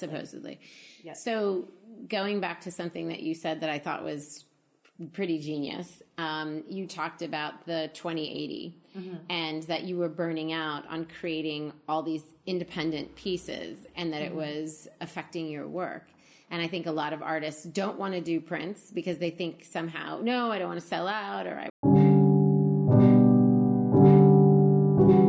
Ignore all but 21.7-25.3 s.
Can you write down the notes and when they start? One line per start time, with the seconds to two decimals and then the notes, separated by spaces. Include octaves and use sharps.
21.83 D3 G3 C#4
22.87 B2 G3 B3 D4 G4
23.92 D3 G3 C#4
24.97 E3 G3 C#4 F#4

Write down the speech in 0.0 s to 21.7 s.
supposedly. Yep. So going back to something that you said that I thought was pretty genius, um, you talked about the 2080 Mm-hmm. and that you were burning out on creating all these independent pieces and that Mm-hmm. it was affecting your work. And I think a lot of artists don't want to do prints because they think somehow, no, I don't want to sell out or I